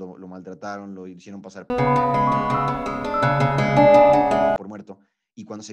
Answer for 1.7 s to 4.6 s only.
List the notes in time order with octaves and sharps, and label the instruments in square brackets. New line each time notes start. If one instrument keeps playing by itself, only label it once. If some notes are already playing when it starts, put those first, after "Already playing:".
Already playing: [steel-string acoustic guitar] B3
C#3
[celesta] B5
[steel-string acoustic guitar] C#3
[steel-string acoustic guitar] G#3 [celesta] B5
[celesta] C#6
[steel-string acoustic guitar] B3
[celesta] C#6
[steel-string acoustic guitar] C#3 [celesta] E6
[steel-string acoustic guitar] C#3
G#3
D4
[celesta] E6
[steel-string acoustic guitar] C#3 [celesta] F#6
[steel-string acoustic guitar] C#3
G#3
[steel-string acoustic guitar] D4 [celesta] G#5
[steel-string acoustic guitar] C#3 [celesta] G#5
[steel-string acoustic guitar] C#3 [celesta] F#5
[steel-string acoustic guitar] G#3 [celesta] E5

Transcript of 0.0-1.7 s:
lo, maltrataron, lo hicieron pasar